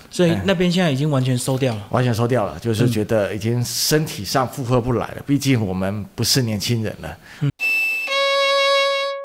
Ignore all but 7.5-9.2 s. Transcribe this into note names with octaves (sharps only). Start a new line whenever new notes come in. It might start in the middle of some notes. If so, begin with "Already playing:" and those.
E7
C#5